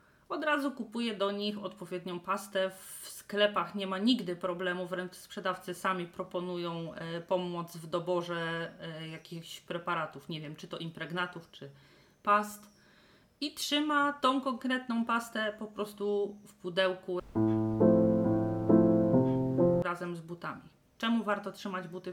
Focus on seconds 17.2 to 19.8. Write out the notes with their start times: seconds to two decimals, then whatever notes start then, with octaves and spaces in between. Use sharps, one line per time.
17.35 A2
17.80 F3 A3 C4 E4
18.24 A2
18.69 F3 A3 C4 E4
19.13 C3
19.58 F3 C4